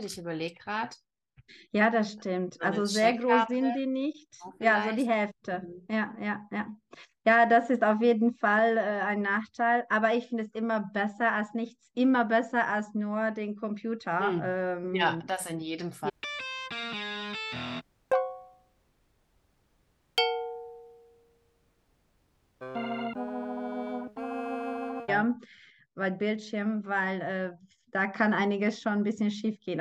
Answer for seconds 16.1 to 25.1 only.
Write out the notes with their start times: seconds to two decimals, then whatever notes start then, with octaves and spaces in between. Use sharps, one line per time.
16.24 D5
16.40 C5
16.72 A#3
16.93 G#3
17.34 A4
17.52 E2 B2
18.11 C5 F#5 C#6
20.18 A#4 F#5 A5
22.61 C3
22.75 A#3 F5
23.15 G#3 B3
24.17 A#3 C4